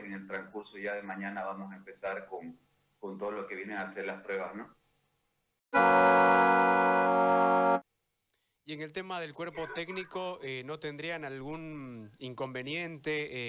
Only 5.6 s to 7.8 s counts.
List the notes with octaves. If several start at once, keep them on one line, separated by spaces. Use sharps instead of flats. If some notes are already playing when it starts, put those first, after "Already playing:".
F#3 A#3 C#4 B4